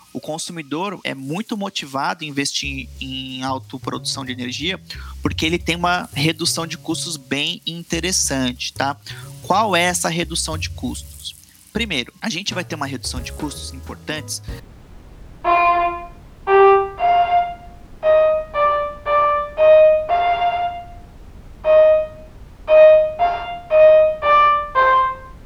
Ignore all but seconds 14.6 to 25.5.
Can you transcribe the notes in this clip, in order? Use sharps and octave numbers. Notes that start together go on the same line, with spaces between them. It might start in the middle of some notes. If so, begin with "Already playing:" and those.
F4
G4
F5
D#5
D5
D5
D#5
F5
D#5
D#5
F5
D#5
D5
C5